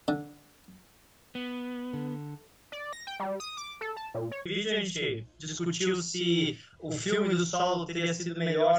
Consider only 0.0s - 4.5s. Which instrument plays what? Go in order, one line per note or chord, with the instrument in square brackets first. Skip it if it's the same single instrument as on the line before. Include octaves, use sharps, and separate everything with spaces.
[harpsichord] D3
[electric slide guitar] B3
[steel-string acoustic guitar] D3
[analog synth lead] D5
A#6
G5
G3
D#6
D6
A4
A5
A#2
C#5